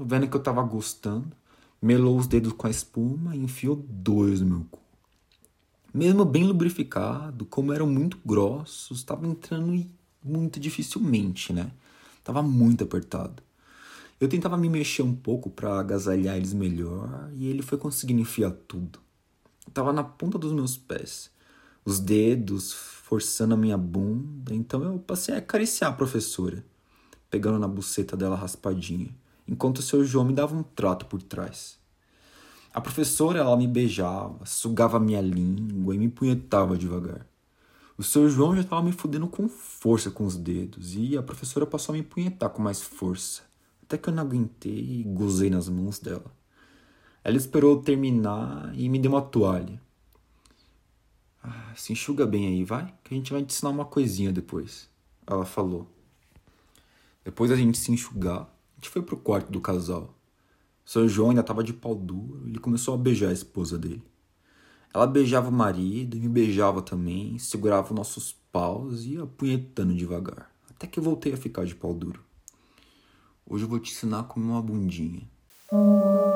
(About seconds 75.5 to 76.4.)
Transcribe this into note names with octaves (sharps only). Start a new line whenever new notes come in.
G#3 D5
G#3
G3
G#3